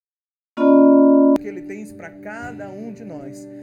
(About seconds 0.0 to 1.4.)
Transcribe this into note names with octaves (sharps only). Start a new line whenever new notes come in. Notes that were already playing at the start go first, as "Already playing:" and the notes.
A#3 C#4 F4 D5 D#5 B5